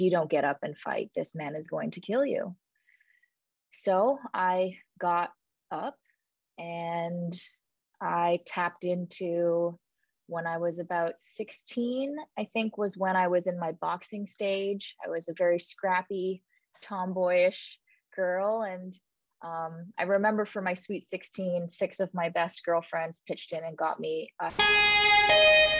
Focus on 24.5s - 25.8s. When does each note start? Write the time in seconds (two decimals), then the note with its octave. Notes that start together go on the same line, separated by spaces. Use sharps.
24.59 G#4
25.30 D#5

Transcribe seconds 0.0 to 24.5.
you don't get up and fight, this man is going to kill you. So I got up and I tapped into when I was about 16, I think was when I was in my boxing stage. I was a very scrappy, tomboyish girl. And um, I remember for my sweet 16, six of my best girlfriends pitched in and got me a